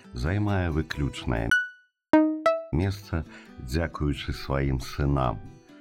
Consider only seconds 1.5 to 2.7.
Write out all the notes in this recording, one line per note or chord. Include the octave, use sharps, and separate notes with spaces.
F#6
D#4
E5